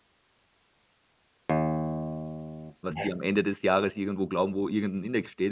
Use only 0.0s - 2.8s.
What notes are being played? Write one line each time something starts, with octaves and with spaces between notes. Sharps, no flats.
D#2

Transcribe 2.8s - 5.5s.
was die am Ende des Jahres irgendwo glauben, wo irgendein Index steht,